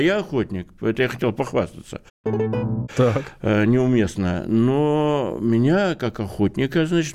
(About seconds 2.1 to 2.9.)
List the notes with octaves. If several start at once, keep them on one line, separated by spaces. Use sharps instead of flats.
A2 A4
G#4
A4
B1 B4